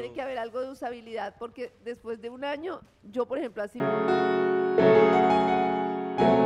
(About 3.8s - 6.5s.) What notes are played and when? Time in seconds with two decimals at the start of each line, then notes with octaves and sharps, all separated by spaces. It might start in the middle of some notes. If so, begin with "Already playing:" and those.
Already playing: C#3 F#3 A3
4.08 F#4
4.78 C#3 F#3 A3 A4
4.95 G#4
5.13 F#5
5.30 G#5
5.48 F#5
6.17 C3 F#3 A3 G#5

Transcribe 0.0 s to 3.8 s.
tiene que haber algo de usabilidad porque después de un año, yo por ejemplo, así